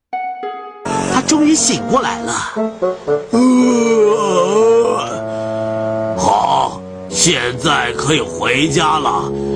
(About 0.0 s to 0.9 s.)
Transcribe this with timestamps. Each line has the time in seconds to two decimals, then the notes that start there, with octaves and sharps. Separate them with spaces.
0.13 F#5
0.43 G#4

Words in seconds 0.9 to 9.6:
它终于醒过来了。好，现在可以回家了。